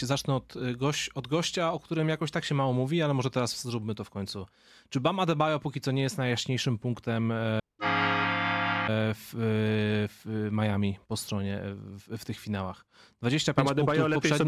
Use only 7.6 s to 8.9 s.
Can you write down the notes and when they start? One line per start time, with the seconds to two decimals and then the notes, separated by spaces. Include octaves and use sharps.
7.81 G#2 F3 A#3 C#4 G#4
8.28 F5